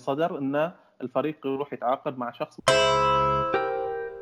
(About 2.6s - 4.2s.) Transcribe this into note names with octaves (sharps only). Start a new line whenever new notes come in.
C#2 E4 G#4 C5 C6
G4 A#4 G5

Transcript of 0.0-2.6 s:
صدر إنه الفريق يروح يتعاقد مع شخص